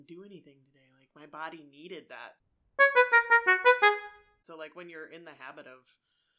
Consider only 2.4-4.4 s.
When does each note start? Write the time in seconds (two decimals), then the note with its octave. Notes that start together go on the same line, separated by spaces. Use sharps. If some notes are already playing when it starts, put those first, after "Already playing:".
2.79 C#5
2.96 B4
3.13 A#4
3.31 A#4
3.47 F#4
3.65 B4
3.82 G#4